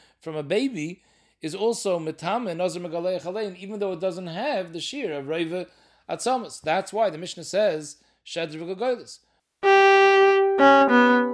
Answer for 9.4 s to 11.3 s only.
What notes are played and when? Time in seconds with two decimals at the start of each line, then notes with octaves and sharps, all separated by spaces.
9.65 G4
10.60 C#4
10.90 B3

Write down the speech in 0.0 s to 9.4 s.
from a baby, is also metame and megalei even though it doesn't have the shear of reiva atzamas. That's why the Mishnah says shedr v'gagolis.